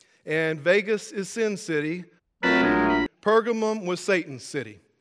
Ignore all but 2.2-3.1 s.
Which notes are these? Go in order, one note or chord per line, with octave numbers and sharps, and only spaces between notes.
F2 F#3 A3 A#4 B4 A5 B5
A#1 G#3
B5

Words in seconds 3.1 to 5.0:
Pergamum was Satan's city.